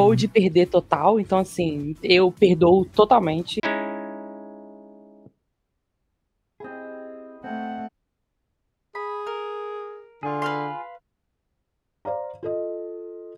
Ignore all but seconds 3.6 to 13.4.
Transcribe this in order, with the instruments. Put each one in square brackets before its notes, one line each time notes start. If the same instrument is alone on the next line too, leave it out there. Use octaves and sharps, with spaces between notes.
[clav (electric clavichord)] G#3 C#4 D#4 E4
[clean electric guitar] C4 G#4 [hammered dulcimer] E4 G4 D#5
[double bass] A3 [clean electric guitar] C4 [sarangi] F#5
[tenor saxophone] G#4 [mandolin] B5
[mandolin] A#4
[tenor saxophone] D3 [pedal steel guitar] F4 G#4
[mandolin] B4 F5 C6
[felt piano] C5 D5 F5 A#5
F4 A4 D#5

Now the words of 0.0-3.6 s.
ou de perder total. Então, assim, eu perdoo totalmente.